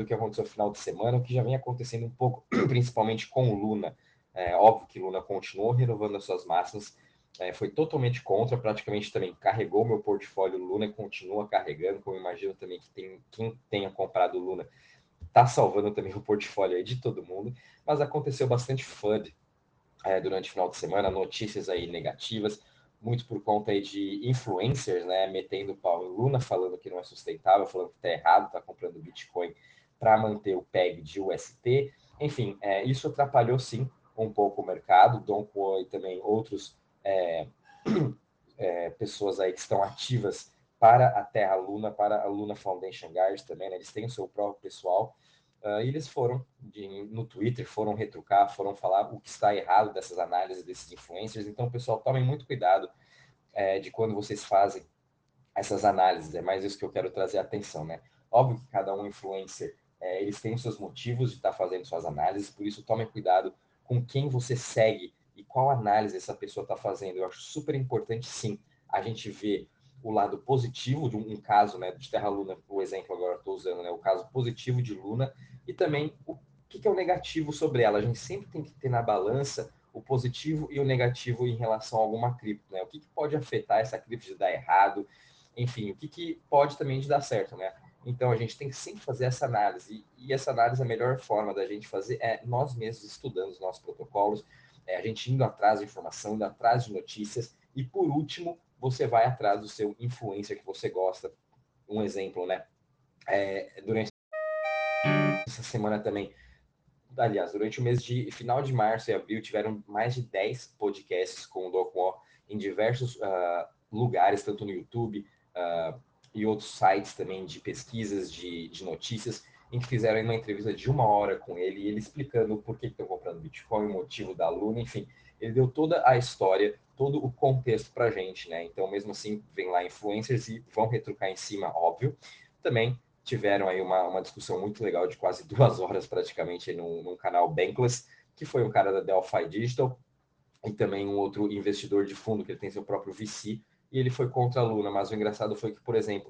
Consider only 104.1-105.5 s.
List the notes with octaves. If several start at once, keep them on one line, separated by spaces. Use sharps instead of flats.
D#5
G5
D3 F#3 G3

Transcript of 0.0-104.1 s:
que aconteceu no final de semana, o que já vem acontecendo um pouco, principalmente com Luna. É, óbvio que Luna continuou renovando as suas máximas, é, foi totalmente contra, praticamente também carregou meu portfólio Luna continua carregando, como imagino também que tem, quem tenha comprado Luna está salvando também o portfólio aí de todo mundo, mas aconteceu bastante FUD é, durante o final de semana, notícias aí negativas, muito por conta aí de influencers, né, metendo pau em Luna, falando que não é sustentável, falando que está errado, está comprando Bitcoin para manter o PEG de UST. Enfim, é, isso atrapalhou sim um pouco o mercado. Don Juan e também outros é, é, pessoas aí que estão ativas para a Terra Luna, para a Luna Foundation Guards também, né? eles têm o seu próprio pessoal. Uh, e eles foram de, no Twitter, foram retrucar, foram falar o que está errado dessas análises desses influencers. Então, pessoal, tomem muito cuidado é, de quando vocês fazem essas análises. É mais isso que eu quero trazer a atenção, né? Óbvio que cada um influencer, é, eles têm os seus motivos de estar fazendo suas análises, por isso tomem cuidado com quem você segue e qual análise essa pessoa está fazendo. Eu acho super importante, sim, a gente ver o lado positivo de um, caso, né, de Terra Luna, o exemplo agora estou usando, né, o caso positivo de Luna, e também o que, que é o negativo sobre ela. A gente sempre tem que ter na balança o positivo e o negativo em relação a alguma cripto, né? O que, que pode afetar essa cripto de dar errado, enfim, o que, que pode também de dar certo, né? Então a gente tem que sempre fazer essa análise. E essa análise, a melhor forma da gente fazer é nós mesmos estudando os nossos protocolos, é a gente indo atrás de informação, indo atrás de notícias. E por último, você vai atrás do seu influencer que você gosta. Um exemplo, né? É, durante